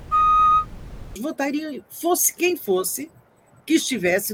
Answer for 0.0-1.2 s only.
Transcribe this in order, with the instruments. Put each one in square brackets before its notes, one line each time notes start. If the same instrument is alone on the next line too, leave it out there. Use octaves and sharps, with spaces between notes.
[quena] D#6